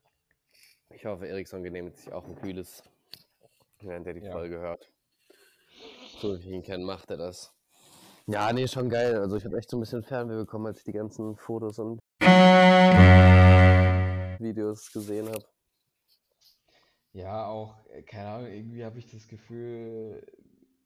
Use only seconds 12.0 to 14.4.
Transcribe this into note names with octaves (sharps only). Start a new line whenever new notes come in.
F#3
F#2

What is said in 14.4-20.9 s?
Videos gesehen habe. Ja, auch, äh, keine Ahnung, irgendwie habe ich das Gefühl,